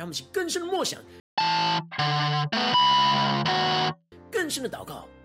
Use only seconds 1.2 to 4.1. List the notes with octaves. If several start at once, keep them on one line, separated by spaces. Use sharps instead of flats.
E3 A5
D3
A3 B3
C#2 B5
D#2 F#4